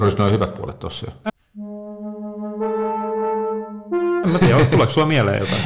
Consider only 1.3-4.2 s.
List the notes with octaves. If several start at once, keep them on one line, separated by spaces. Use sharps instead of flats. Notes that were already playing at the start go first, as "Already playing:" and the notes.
G#3
A4
F4